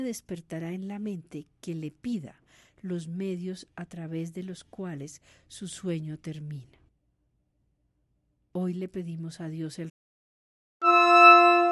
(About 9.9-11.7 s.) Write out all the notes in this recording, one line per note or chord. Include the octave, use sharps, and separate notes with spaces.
F4 E6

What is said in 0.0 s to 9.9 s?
despertará en la mente que le pida los medios a través de los cuales su sueño termina. Hoy le pedimos a Dios el